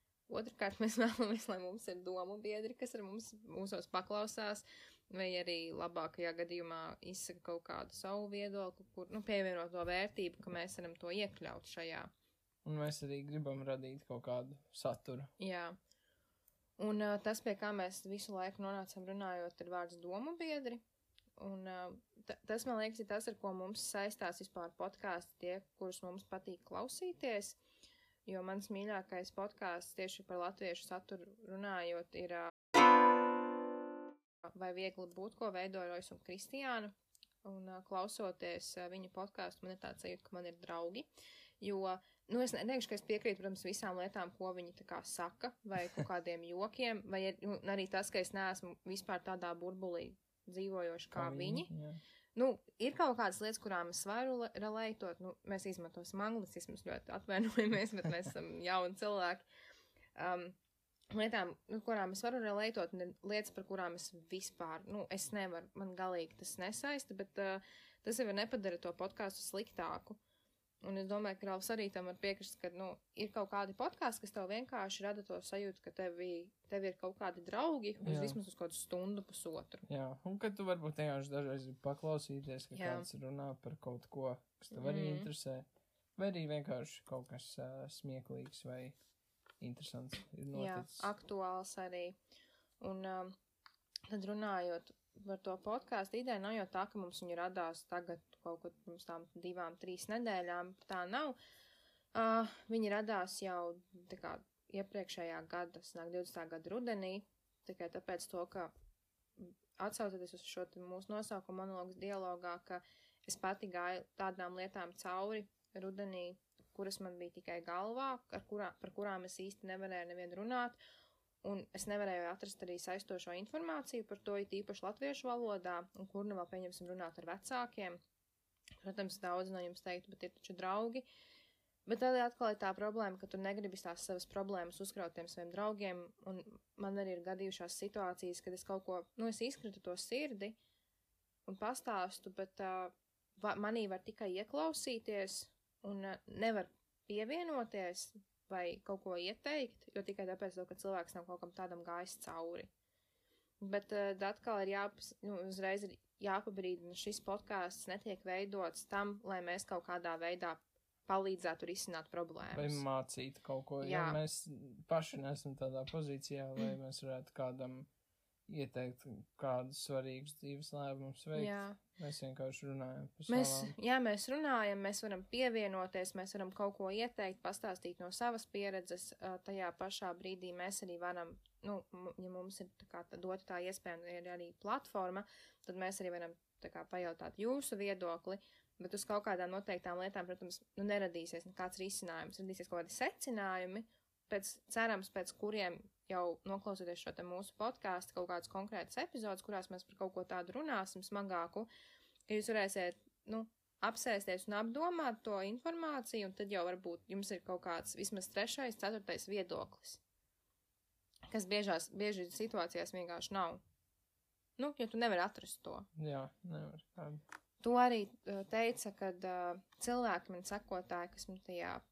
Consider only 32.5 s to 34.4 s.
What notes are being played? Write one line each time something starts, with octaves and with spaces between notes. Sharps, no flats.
B3 C4 D4 F4 B4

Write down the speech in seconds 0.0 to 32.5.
Otrakārt, mēs vēlamies, lai mums ir domu biedri, kas ar mums mūsos paklausās, vai arī labākajā gadījumā izsaka kaut kādu savu viedokli, kur, nu, pievienot to vērtību, ka mēs varam to iekļaut šajā. Un mēs arī gribam radīt kaut kādu saturu. Jā. Un uh, tas, pie kā mēs visu laiku nonācam runājot, ir vārds domu biedri. Un uh, tas, man liekas, ir tas, ar ko mums saistās vispār podkāsti, tie, kurus mums patīk klausīties. Uh, Jo mans mīļākais podkāsts tieši par latviešu saturu runājot ir